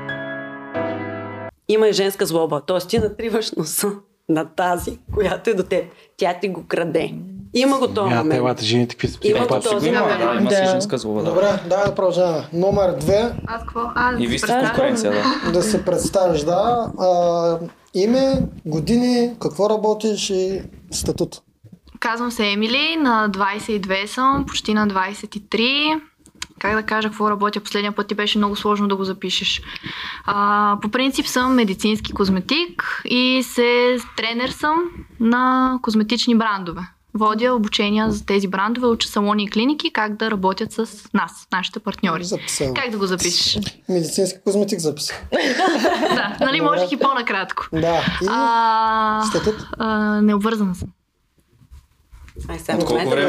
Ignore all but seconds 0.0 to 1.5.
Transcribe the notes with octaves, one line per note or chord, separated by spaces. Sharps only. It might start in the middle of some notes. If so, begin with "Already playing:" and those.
Already playing: C#3 G#3 C#4 E4
G#6
G#2 G3 B3 E4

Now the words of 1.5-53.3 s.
Има и женска злоба. Тоест ти натриваш носа на тази, която е до теб. Тя ти го краде. Има го този момент. телата, жените какви са Има Е, го този има, момент. да, има си Да. женска злоба. Да. Добре, дай да продължаваме. Номер две, Аз какво? А, И ви сте конкуренция, да. да се представиш, да. А, име, години, какво работиш и статут. Казвам се Емили, на 22 съм, почти на 23. Как да кажа какво работя? Последния път ти беше много сложно да го запишеш. А, по принцип съм медицински козметик и се тренер съм на козметични брандове. водя обучения за тези брандове, уча салони и клиники как да работят с нас, нашите партньори. Записал. Как да го запишеш? Медицински козметик записах. да, нали можех и по-накратко. Да. И А, статут? а, необвързана съм. Ай, сега От колко време?